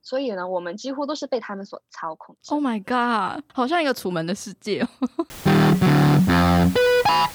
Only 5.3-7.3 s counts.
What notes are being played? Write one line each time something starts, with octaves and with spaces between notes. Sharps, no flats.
D#3 G3
D3 F#3
F2
B4
G#5 B5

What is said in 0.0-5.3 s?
所以呢，我们几乎都是被他们所操控。Oh my god，好像一个楚门的世界哦，